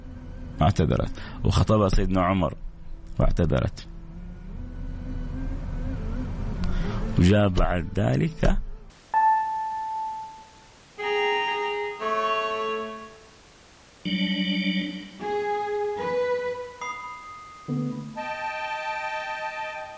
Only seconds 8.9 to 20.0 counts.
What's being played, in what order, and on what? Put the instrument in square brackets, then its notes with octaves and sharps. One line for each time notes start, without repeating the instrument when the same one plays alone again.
[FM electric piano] A5
[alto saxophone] G#4 [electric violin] G5 A#5
[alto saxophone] G#4
[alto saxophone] A3 [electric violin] C#5
[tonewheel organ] F#3 G3 D4
[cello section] G#4
B4
[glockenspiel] B5 D#6 C7
[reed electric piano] D3 A3 B3
[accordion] D#5 G5 A5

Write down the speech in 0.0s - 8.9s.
اعتذرت. وخطبها سيدنا عمر. واعتذرت. وجاء بعد ذلك